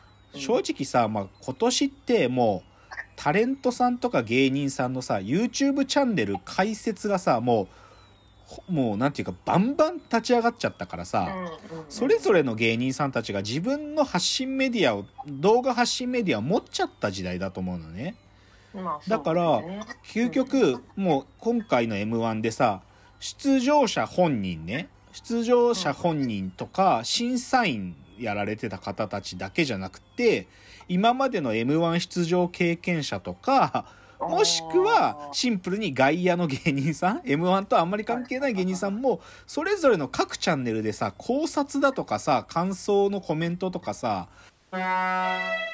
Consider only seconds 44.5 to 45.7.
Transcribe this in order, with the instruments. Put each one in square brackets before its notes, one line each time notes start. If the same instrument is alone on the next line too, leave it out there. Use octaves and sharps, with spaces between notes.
[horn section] F#3
[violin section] E5